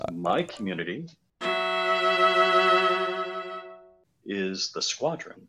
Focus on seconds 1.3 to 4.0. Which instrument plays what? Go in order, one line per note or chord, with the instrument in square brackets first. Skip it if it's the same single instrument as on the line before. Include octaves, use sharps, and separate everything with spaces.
[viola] F#3 E5